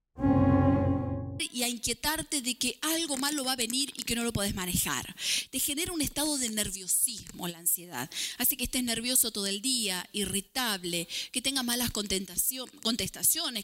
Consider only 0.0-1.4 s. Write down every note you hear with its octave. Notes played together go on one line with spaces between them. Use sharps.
F#1 C2 A#2 C4 C#4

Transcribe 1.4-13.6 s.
y a inquietarte de que algo malo va a venir y que no lo puedes manejar. Te genera un estado de nerviosismo la ansiedad. Hace que estés nervioso todo el día, irritable, que tengas malas contestaciones,